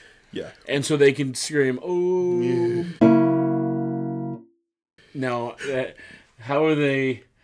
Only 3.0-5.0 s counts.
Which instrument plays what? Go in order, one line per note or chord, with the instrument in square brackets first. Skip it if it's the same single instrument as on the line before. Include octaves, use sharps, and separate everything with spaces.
[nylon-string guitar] C#3 F#3 A#3 C#4 E4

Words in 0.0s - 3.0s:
yeah, And so they can scream, oh.